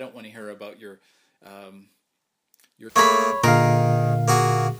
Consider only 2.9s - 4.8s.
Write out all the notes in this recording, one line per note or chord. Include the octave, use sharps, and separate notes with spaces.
A3 A#3 G#4 C#5 B5
A#2 D3 D#3 G#4 A#4 F5
A#3 F#4 G#4